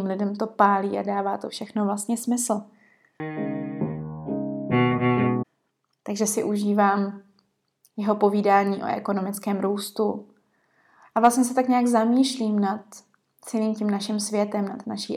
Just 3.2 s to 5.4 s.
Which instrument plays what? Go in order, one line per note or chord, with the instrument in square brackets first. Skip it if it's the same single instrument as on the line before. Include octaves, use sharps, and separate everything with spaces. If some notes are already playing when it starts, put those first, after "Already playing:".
Already playing: [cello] D#3
[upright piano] C#3 G#3 D#4
D#2
C#3 G#3 D#4
[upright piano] D#2 [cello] B2
[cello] B2
[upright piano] C#3 G#3 D#4